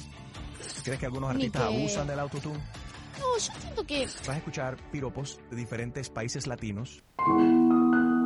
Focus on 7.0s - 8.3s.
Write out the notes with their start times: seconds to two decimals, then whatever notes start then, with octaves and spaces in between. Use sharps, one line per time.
7.19 C6
7.26 E3 G#3 B3 C#6
7.71 D#6
7.93 F#6